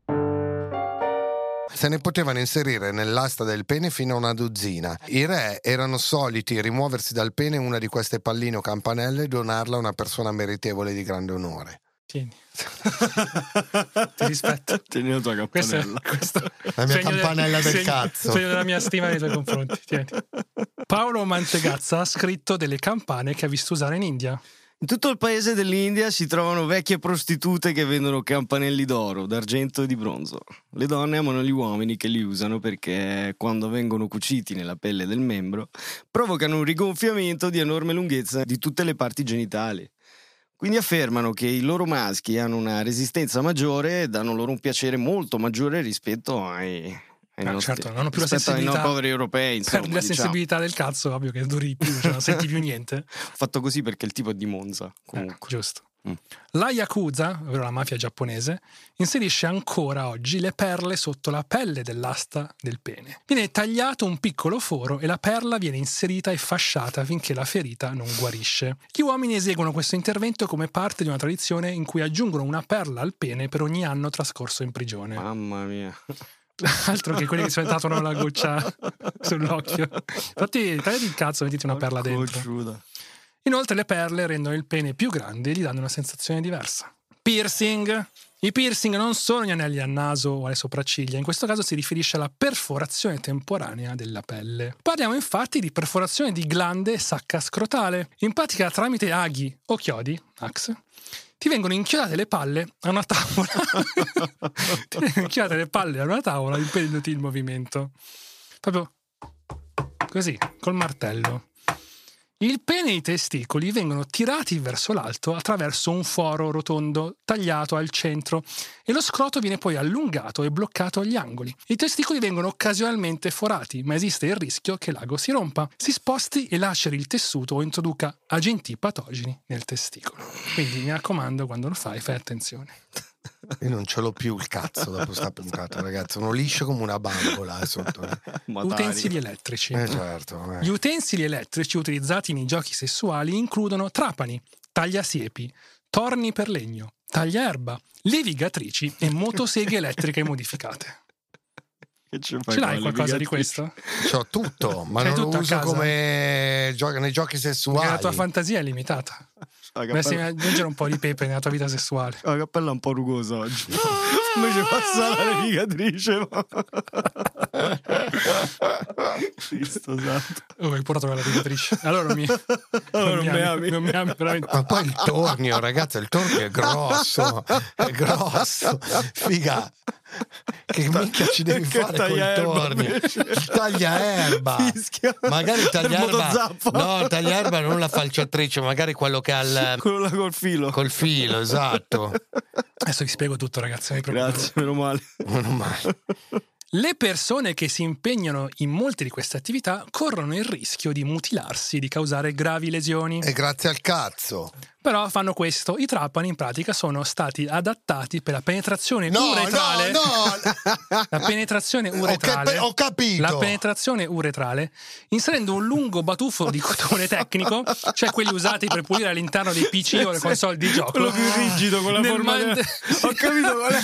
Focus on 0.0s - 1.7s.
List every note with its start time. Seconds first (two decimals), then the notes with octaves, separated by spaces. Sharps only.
0.09 G2 D3
0.71 C#4 G4 F5
1.01 A#4 D5 F#5